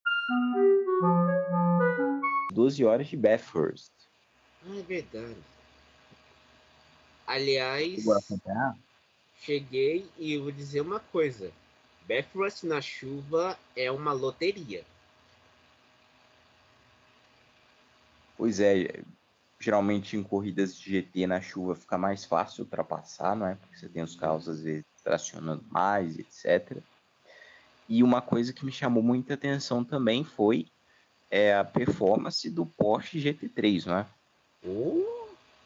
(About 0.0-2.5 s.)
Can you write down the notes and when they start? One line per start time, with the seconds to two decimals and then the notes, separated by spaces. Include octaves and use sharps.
0.06 F6
0.29 B3
0.55 G4
0.85 F#4
1.02 F3
1.27 C#5
1.47 F3
1.80 B4
1.98 C#4
2.23 C#6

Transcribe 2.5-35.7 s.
12 horas de Bathurst. Ah, é verdade. Aliás, cheguei e vou dizer uma coisa. Bathurst na chuva é uma loteria. Pois é, geralmente em corridas de GT na chuva fica mais fácil ultrapassar, não é? Porque você tem os carros às vezes tracionando mais, etc. E uma coisa que me chamou muita atenção também foi é, a performance do Porsche GT3, não é? Oh,